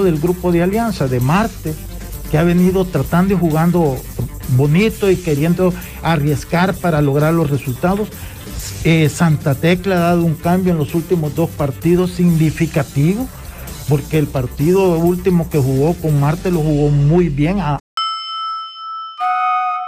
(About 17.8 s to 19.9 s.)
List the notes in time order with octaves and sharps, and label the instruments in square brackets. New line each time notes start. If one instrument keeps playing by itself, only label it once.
[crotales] E6
[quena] F#5 [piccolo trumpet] D#6